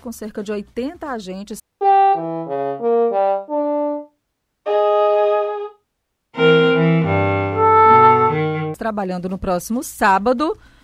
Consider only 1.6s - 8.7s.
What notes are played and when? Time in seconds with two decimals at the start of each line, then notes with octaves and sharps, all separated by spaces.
1.81 G4
2.15 E3
2.47 C#3
2.80 A#3
3.11 G3
3.49 D4
4.67 G#4 D#5
6.35 E3 C4 A#4
6.72 E3
7.05 G2
7.52 A4
7.86 B2
8.30 D#3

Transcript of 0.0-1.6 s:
com cerca de 80 agentes